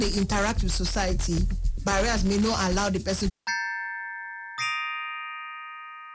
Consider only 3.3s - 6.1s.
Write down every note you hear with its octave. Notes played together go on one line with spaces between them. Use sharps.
A#5 G6 A6 C7 C#7
D#6 A#6 C7 D7 D#7 F7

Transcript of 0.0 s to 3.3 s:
they interact with society barriers may not allow the person